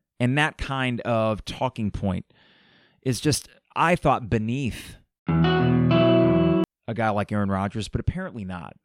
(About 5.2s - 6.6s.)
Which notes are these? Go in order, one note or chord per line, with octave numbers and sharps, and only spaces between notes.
E2
F#4
B2
F#3 E4
E2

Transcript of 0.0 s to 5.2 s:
And that kind of talking point is just, I thought, beneath